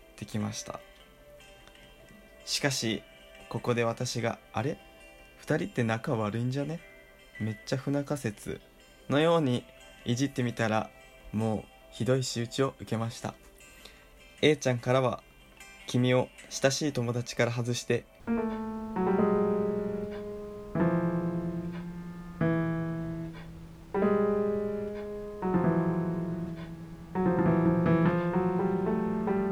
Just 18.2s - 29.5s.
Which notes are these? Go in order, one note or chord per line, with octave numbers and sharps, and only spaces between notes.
A#3
A3
F#3
G3
G#3
E3
F3
E3
G3
G#3
F#3
F3
E3
F#3
F3
F3
E3
F3
E3
F3
F#3
G3
A3
G3